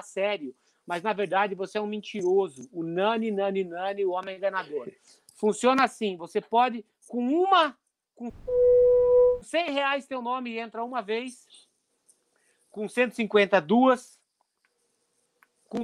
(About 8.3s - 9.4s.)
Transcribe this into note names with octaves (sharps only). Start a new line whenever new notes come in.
B4